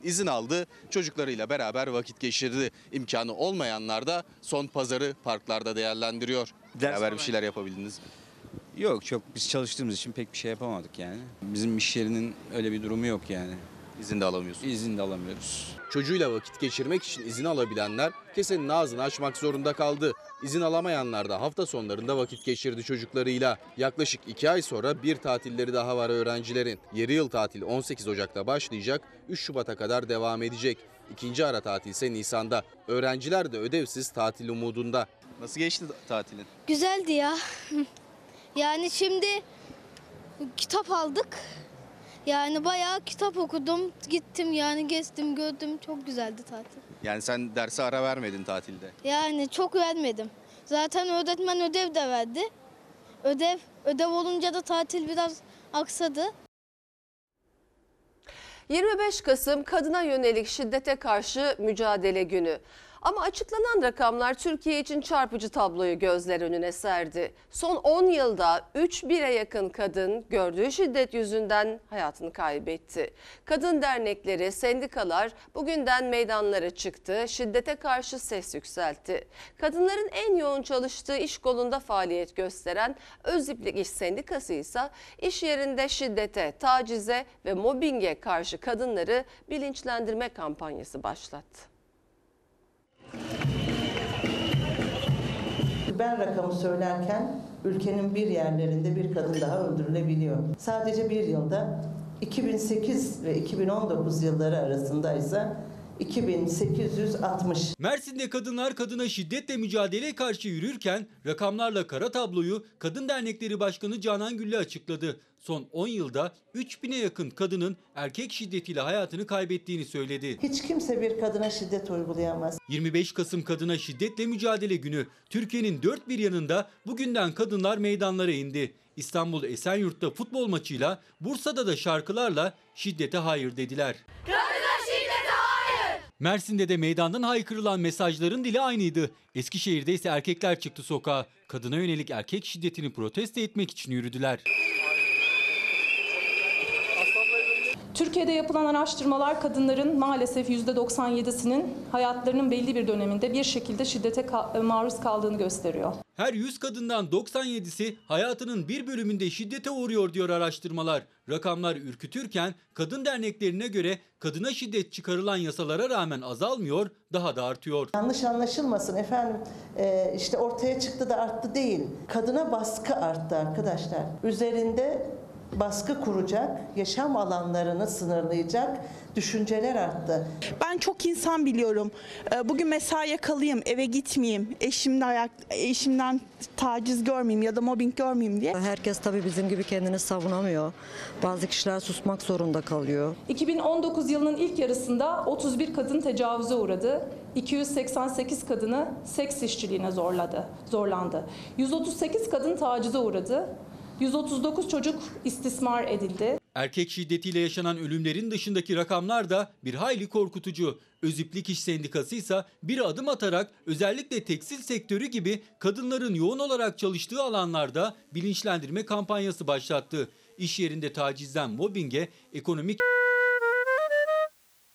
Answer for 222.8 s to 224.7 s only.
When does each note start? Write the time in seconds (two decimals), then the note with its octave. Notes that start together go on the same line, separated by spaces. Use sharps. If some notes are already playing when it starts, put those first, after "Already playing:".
Already playing: B4
223.40 A#4
223.52 B4
223.65 C5
223.78 D#5
223.89 D5
224.06 D#5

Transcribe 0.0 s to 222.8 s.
izin aldı. Çocuklarıyla beraber vakit geçirdi. İmkanı olmayanlar da son pazarı parklarda değerlendiriyor. Beraber bir şeyler yapabildiniz mi? Yok çok biz çalıştığımız için pek bir şey yapamadık yani. Bizim iş yerinin öyle bir durumu yok yani. İzin de alamıyorsunuz. İzin de alamıyoruz. Çocuğuyla vakit geçirmek için izin alabilenler kesenin ağzını açmak zorunda kaldı. İzin alamayanlar da hafta sonlarında vakit geçirdi çocuklarıyla. Yaklaşık 2 ay sonra bir tatilleri daha var öğrencilerin. Yarı yıl tatil 18 Ocak'ta başlayacak, 3 Şubat'a kadar devam edecek. İkinci ara tatil ise Nisan'da. Öğrenciler de ödevsiz tatil umudunda. Nasıl geçti tatilin? Güzeldi ya. Yani şimdi kitap aldık. Yani bayağı kitap okudum. Gittim yani gezdim gördüm. Çok güzeldi tatil. Yani sen derse ara vermedin tatilde. Yani çok vermedim. Zaten öğretmen ödev de verdi. Ödev ödev olunca da tatil biraz aksadı. 25 Kasım Kadına Yönelik Şiddete Karşı Mücadele Günü. Ama açıklanan rakamlar Türkiye için çarpıcı tabloyu gözler önüne serdi. Son 10 yılda 3000'e yakın kadın gördüğü şiddet yüzünden hayatını kaybetti. Kadın dernekleri, sendikalar bugünden meydanlara çıktı, şiddete karşı ses yükseltti. Kadınların en yoğun çalıştığı iş kolunda faaliyet gösteren Öziplik İş Sendikası ise iş yerinde şiddete, tacize ve mobbinge karşı kadınları bilinçlendirme kampanyası başlattı. Ben rakamı söylerken ülkenin bir yerlerinde bir kadın daha öldürülebiliyor. Sadece bir yılda 2008 ve 2019 yılları arasında ise 2860. Mersin'de kadınlar kadına şiddetle mücadeleye karşı yürürken rakamlarla kara tabloyu Kadın Dernekleri Başkanı Canan Gülle açıkladı. Son 10 yılda 3000'e yakın kadının erkek şiddetiyle hayatını kaybettiğini söyledi. Hiç kimse bir kadına şiddet uygulayamaz. 25 Kasım Kadına Şiddetle Mücadele Günü Türkiye'nin dört bir yanında bugünden kadınlar meydanlara indi. İstanbul Esenyurt'ta futbol maçıyla, Bursa'da da şarkılarla şiddete hayır dediler. Mersin'de de meydandan haykırılan mesajların dili aynıydı. Eskişehir'de ise erkekler çıktı sokağa. Kadına yönelik erkek şiddetini protesto etmek için yürüdüler. Türkiye'de yapılan araştırmalar kadınların maalesef %97'sinin hayatlarının belli bir döneminde bir şekilde şiddete ka- maruz kaldığını gösteriyor. Her 100 kadından 97'si hayatının bir bölümünde şiddete uğruyor diyor araştırmalar. Rakamlar ürkütürken kadın derneklerine göre kadına şiddet çıkarılan yasalara rağmen azalmıyor, daha da artıyor. Yanlış anlaşılmasın efendim e, işte ortaya çıktı da arttı değil. Kadına baskı arttı arkadaşlar. Üzerinde baskı kuracak, yaşam alanlarını sınırlayacak düşünceler arttı. Ben çok insan biliyorum. Ee, Bugün mesaiye kalayım, eve gitmeyeyim, eşimden ayak, eşimden taciz görmeyeyim ya da mobbing görmeyeyim diye. Herkes tabii bizim gibi kendini savunamıyor. Bazı kişiler susmak zorunda kalıyor. 2019 yılının ilk yarısında 31 kadın tecavüze uğradı. 288 kadını seks işçiliğine zorladı, zorlandı. 138 kadın tacize uğradı. 139 çocuk istismar edildi. Erkek şiddetiyle yaşanan ölümlerin dışındaki rakamlar da bir hayli korkutucu. Öziplik İş Sendikası ise bir adım atarak özellikle tekstil sektörü gibi kadınların yoğun olarak çalıştığı alanlarda bilinçlendirme kampanyası başlattı. İş yerinde tacizden mobbinge, ekonomik